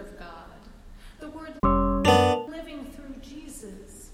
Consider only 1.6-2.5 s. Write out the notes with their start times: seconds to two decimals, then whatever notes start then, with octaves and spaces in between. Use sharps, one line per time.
1.63 F1 G3 C#4 C#5 C6 D6 E6
2.05 F#2 B3 D4 A#4 A5 F7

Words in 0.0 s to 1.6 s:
of God, the Word